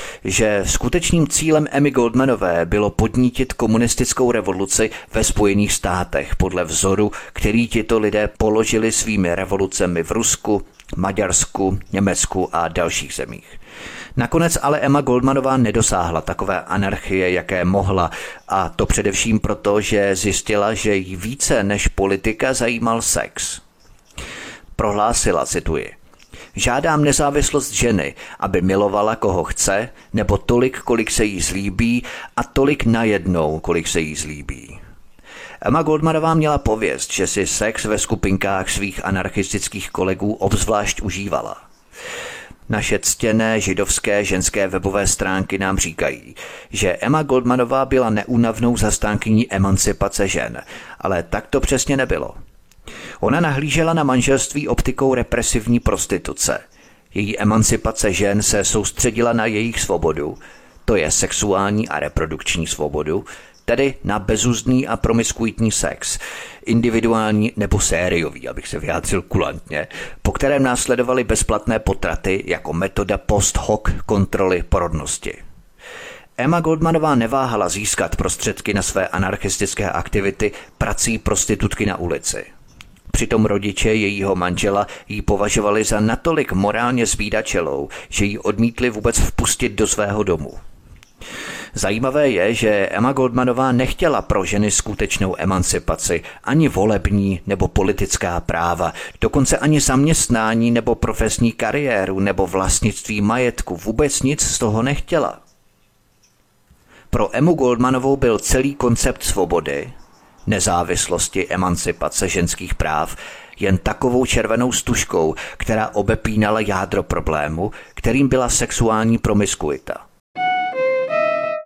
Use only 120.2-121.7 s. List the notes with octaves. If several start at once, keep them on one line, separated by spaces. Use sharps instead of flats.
F#5
C5
D#5 E5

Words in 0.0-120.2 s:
že skutečným cílem Emmy Goldmanové bylo podnítit komunistickou revoluci ve Spojených státech podle vzoru, který tito lidé položili svými revolucemi v Rusku, Maďarsku, Německu a dalších zemích. Nakonec ale Emma Goldmanová nedosáhla takové anarchie, jaké mohla, a to především proto, že zjistila, že jí více než politika zajímal sex prohlásila, cituji, Žádám nezávislost ženy, aby milovala koho chce, nebo tolik, kolik se jí zlíbí, a tolik najednou, kolik se jí zlíbí. Emma Goldmanová měla pověst, že si sex ve skupinkách svých anarchistických kolegů obzvlášť užívala. Naše ctěné židovské ženské webové stránky nám říkají, že Emma Goldmanová byla neúnavnou zastánkyní emancipace žen, ale tak to přesně nebylo. Ona nahlížela na manželství optikou represivní prostituce. Její emancipace žen se soustředila na jejich svobodu, to je sexuální a reprodukční svobodu, tedy na bezúzdný a promiskuitní sex, individuální nebo sériový, abych se vyjádřil kulantně, po kterém následovaly bezplatné potraty jako metoda post hoc kontroly porodnosti. Emma Goldmanová neváhala získat prostředky na své anarchistické aktivity prací prostitutky na ulici. Přitom rodiče jejího manžela ji považovali za natolik morálně zbídačelou, že ji odmítli vůbec vpustit do svého domu. Zajímavé je, že Emma Goldmanová nechtěla pro ženy skutečnou emancipaci, ani volební nebo politická práva, dokonce ani zaměstnání nebo profesní kariéru nebo vlastnictví majetku, vůbec nic z toho nechtěla. Pro Emu Goldmanovou byl celý koncept svobody, nezávislosti, emancipace ženských práv jen takovou červenou stužkou, která obepínala jádro problému, kterým byla sexuální promiskuita.